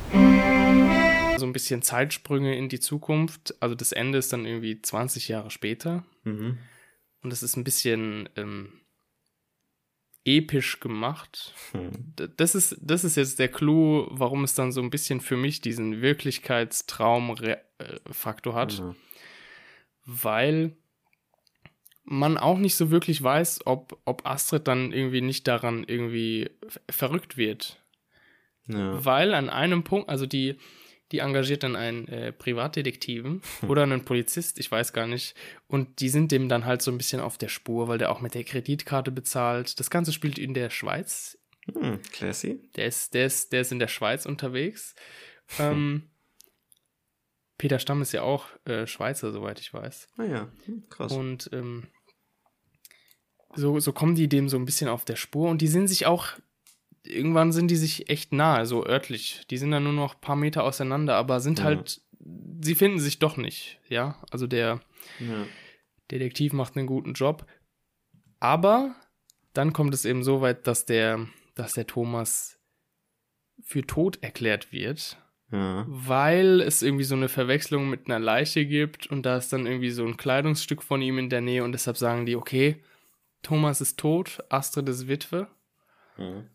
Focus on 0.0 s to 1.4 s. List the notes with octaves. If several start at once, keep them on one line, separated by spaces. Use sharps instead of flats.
G3 C4
E4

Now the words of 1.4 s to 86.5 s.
so ein bisschen Zeitsprünge in die Zukunft. Also das Ende ist dann irgendwie 20 Jahre später. Mhm. Und es ist ein bisschen ähm, episch gemacht. Hm. D- Das ist, das ist jetzt der Clou, warum es dann so ein bisschen für mich diesen Wirklichkeitstraum-Faktor hat. Ja. Weil man auch nicht so wirklich weiß, ob, ob Astrid dann irgendwie nicht daran irgendwie verrückt wird. Ja. Weil an einem Punkt, also die, die engagiert dann einen äh, Privatdetektiven oder einen Polizist, ich weiß gar nicht. Und die sind dem dann halt so ein bisschen auf der Spur, weil der auch mit der Kreditkarte bezahlt. Das Ganze spielt in der Schweiz. Hm, classy. Der ist, der ist, der ist in der Schweiz unterwegs. Ähm, Peter Stamm ist ja auch äh, Schweizer, soweit ich weiß. Ah ja, hm, krass. Und ähm, so, so kommen die dem so ein bisschen auf der Spur und die sind sich auch, irgendwann sind die sich echt nahe, so örtlich. Die sind dann nur noch ein paar Meter auseinander, aber sind Ja. halt, sie finden sich doch nicht, ja. Also der ja. Detektiv macht einen guten Job. Aber dann kommt es eben so weit, dass der, dass der Thomas für tot erklärt wird Ja. weil es irgendwie so eine Verwechslung mit einer Leiche gibt und da ist dann irgendwie so ein Kleidungsstück von ihm in der Nähe und deshalb sagen die, okay, Thomas ist tot, Astrid ist Witwe. Ja.